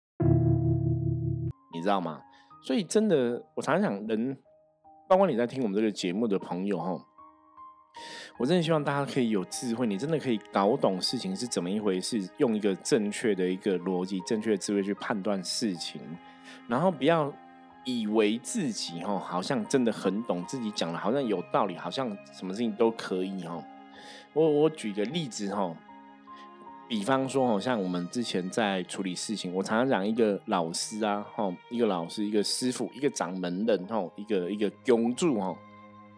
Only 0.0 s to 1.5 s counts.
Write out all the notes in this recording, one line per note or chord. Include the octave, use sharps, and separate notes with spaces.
F2 B2 D#3 E4 F4